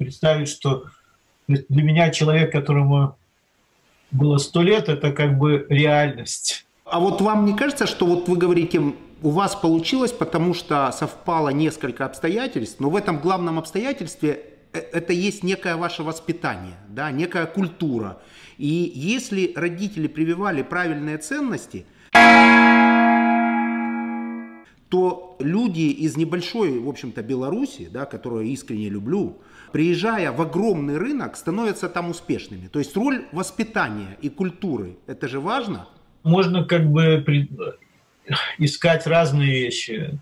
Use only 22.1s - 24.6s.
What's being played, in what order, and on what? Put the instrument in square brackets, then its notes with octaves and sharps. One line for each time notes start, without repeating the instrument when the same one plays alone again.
[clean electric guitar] A#3 C#4 E4 [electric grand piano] F5 G#5 G#6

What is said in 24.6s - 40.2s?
то люди из небольшой, в общем-то, Беларуси, да, которую я искренне люблю, приезжая в огромный рынок, становятся там успешными. То есть роль воспитания и культуры, это же важно. Можно как бы искать разные вещи.